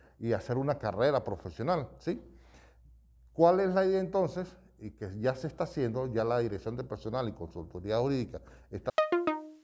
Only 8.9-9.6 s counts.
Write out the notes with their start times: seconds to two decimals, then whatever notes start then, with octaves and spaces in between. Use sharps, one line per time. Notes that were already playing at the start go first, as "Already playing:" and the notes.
8.98 D#5
9.12 F4
9.27 D#4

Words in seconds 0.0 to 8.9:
y hacer una carrera profesional. ¿sí? ¿Cuál es la idea entonces? Y que ya se está haciendo, ya la Dirección de Personal y Consultoría Jurídica está